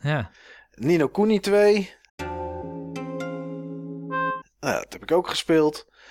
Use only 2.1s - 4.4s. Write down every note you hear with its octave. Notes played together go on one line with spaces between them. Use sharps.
E2 F3 D4 F#4 G5
E3 C#4 G#4
C4
F5
C5